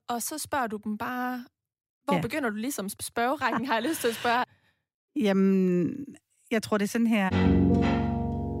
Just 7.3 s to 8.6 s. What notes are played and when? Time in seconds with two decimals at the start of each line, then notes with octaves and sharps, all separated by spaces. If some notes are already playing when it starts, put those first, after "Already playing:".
Already playing: F#2 A#3
7.44 C#2
7.70 A#3